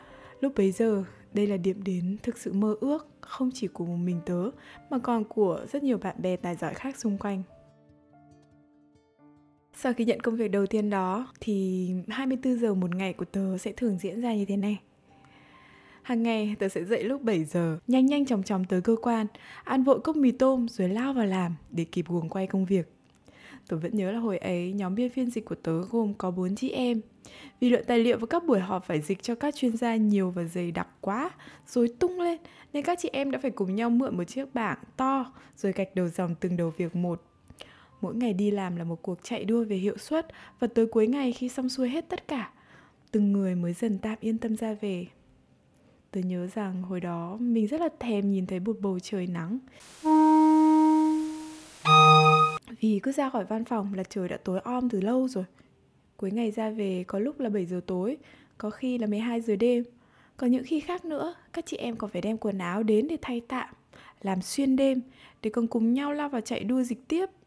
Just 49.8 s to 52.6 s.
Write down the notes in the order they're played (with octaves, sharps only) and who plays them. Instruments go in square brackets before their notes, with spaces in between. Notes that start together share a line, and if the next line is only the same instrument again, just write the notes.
[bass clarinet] D#4
[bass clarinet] D#3 [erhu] D#6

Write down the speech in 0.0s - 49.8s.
Lúc bấy giờ, đây là điểm đến thực sự mơ ước không chỉ của một mình tớ mà còn của rất nhiều bạn bè tài giỏi khác xung quanh. Sau khi nhận công việc đầu tiên đó thì 24 giờ một ngày của tớ sẽ thường diễn ra như thế này. Hàng ngày tớ sẽ dậy lúc 7 giờ, nhanh nhanh chóng chóng tới cơ quan, ăn vội cốc mì tôm rồi lao vào làm để kịp guồng quay công việc. Tớ vẫn nhớ là hồi ấy nhóm biên phiên dịch của tớ gồm có 4 chị em. Vì lượng tài liệu và các buổi họp phải dịch cho các chuyên gia nhiều và dày đặc quá, rồi tung lên, nên các chị em đã phải cùng nhau mượn một chiếc bảng to rồi gạch đầu dòng từng đầu việc một Mỗi ngày đi làm là một cuộc chạy đua về hiệu suất và tới cuối ngày khi xong xuôi hết tất cả, từng người mới dần tạm yên tâm ra về. Tớ nhớ rằng hồi đó mình rất là thèm nhìn thấy một bầu trời nắng